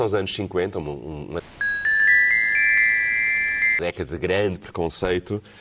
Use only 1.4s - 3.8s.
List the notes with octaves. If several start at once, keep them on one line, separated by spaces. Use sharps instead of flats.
G#6
A6
A6
B6
C7
D7
C7
C7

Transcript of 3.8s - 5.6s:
década de grande preconceito,